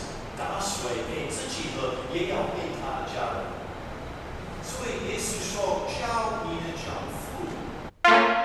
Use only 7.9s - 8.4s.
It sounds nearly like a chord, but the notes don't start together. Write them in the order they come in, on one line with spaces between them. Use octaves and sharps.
F4 A3 A#3 C#4